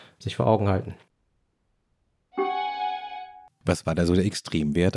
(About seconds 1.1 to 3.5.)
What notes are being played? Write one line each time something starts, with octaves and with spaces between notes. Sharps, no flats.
C#4 G4 F#5 G#5